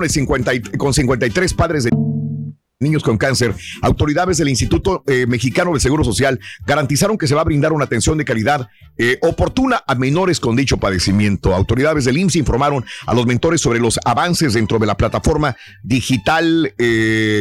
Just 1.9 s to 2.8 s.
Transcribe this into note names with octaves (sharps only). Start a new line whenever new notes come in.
G#2 D3 A3 A#3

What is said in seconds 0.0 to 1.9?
el 50 y- con 53 padres de